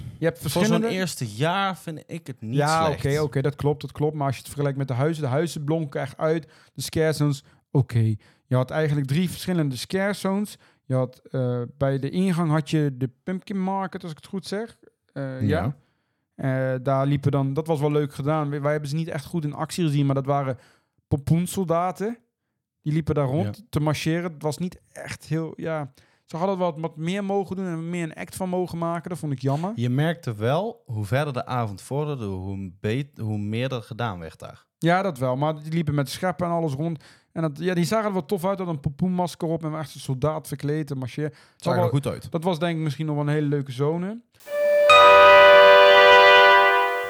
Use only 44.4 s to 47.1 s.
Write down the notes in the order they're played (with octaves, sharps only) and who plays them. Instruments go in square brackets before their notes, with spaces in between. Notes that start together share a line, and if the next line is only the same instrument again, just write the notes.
[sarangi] D5
[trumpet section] F4 G4 B4 [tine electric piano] D#6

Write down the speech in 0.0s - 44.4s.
Je hebt voor verschillende... zo'n eerste jaar vind ik het niet ja, slecht. oké, oké, dat klopt, dat klopt. Maar als je het vergelijkt met de huizen, de huizen blonken echt uit. De scare zones, oké. Je had eigenlijk drie verschillende scare zones. Je had eh, bij de ingang had je de Pumpkin Market, als ik het goed zeg. Eh, ja. Ja. Eh, daar liepen dan, dat was wel leuk gedaan. Wij, wij hebben ze niet echt goed in actie gezien, maar dat waren pompoensoldaten. Die liepen daar rond te marcheren. Het was niet echt heel, ja. Ze hadden wat, wat meer mogen doen en meer een act van mogen maken. Dat vond ik jammer. Je merkte wel, hoe verder de avond vorderde, hoe, hoe meer er gedaan werd daar. Ja, dat wel. Maar die liepen met scheppen en alles rond. En dat, ja, die zagen er wel tof uit. Dat een pompoenmasker op en echt een soldaat verkleed en marcheer. Het zag er wel- goed uit. Dat was denk ik misschien nog wel een hele leuke zone.